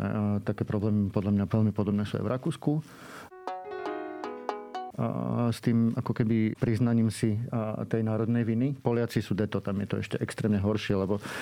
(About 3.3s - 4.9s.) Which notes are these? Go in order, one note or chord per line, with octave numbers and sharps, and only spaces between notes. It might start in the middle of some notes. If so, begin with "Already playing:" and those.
Already playing: F#4
F#3
G#4
F#4
F4
G#3 D#4
G#3 B3
G#3
F#4